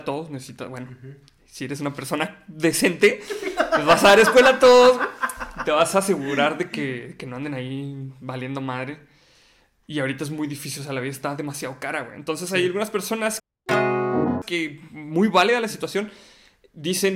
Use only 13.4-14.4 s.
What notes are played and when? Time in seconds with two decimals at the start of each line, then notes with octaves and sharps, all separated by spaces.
13.69 C3 G#3 F#4 D#5
14.13 D3 D#3 B3
14.26 F#2 B3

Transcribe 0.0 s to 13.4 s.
a todos. Necesitas, bueno, si eres una persona decente, les vas a dar escuela a todos. Te vas a asegurar de que, que no anden ahí valiendo madre. Y ahorita es muy difícil, o sea, la vida está demasiado cara, güey. Entonces hay algunas personas